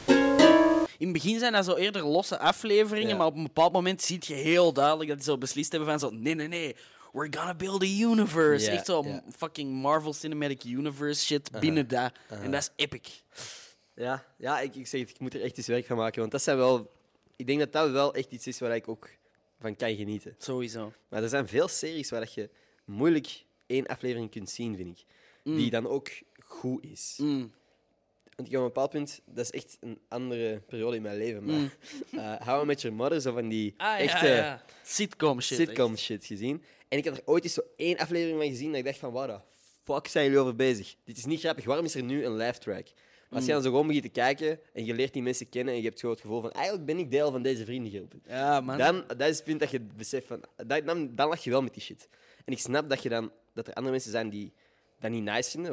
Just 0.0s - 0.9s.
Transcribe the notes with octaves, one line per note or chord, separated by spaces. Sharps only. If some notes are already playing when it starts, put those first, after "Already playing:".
C#4 A#4 C5 C#5
D#4 E4 C#5 D5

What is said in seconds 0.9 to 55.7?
in het begin zijn dat zo eerder losse afleveringen, Ja. maar op een bepaald moment zie je heel duidelijk dat ze zo beslist hebben van zo, nee, nee, nee, we're gonna build a universe. Ja, echt zo ja. fucking Marvel Cinematic Universe shit binnen dat. En dat is epic. Ja, ja ik, ik zeg het, ik moet er echt eens werk van maken. Want dat zijn wel... Ik denk dat dat wel echt iets is waar ik ook van kan genieten. Sowieso. Maar er zijn veel series waar dat je moeilijk één aflevering kunt zien, vind ik. Die dan ook goed is. Mm. Want ik heb op een bepaald punt... Dat is echt een andere periode in mijn leven. Maar eh How I Met Your Mother, zo van die Ah, echte ja, ja. Sitcom shit. sitcom echt. shit gezien. En ik heb er ooit eens zo één aflevering van gezien dat ik dacht van... Waar de fuck zijn jullie over bezig? Dit is niet grappig. Waarom is er nu een laugh track? Maar als je dan zo gewoon begint te kijken en je leert die mensen kennen en je hebt gewoon het gevoel van eigenlijk ben ik deel van deze vriendengroep. Ja, man. Dan, dat is het punt dat je beseft van... Dat, dan, dan lach je wel met die shit. En ik snap dat, je dan, dat er andere mensen zijn die dat niet nice vinden,